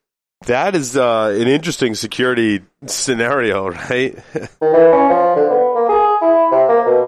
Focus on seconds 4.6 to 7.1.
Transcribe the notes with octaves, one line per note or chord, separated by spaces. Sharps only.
D#3
E3
C#4
F3
D3
B3
A#3
G#4
E4
C3
A#3
B2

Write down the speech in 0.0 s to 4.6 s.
That is uh, an interesting security scenario, right?